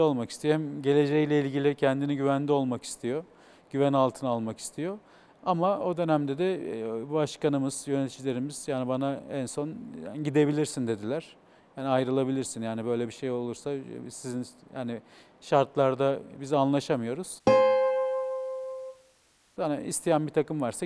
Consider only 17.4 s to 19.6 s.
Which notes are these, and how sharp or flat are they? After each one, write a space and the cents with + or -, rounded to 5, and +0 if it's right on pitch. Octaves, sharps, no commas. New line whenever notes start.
C5 +0 G#5 +0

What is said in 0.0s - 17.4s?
olmak istiyor hem geleceğiyle ilgili kendini güvende olmak istiyor. Güven altına almak istiyor. Ama o dönemde de e, başkanımız, yöneticilerimiz yani bana en son gidebilirsin dediler. Yani ayrılabilirsin yani böyle bir şey olursa e, sizin yani şartlarda biz anlaşamıyoruz.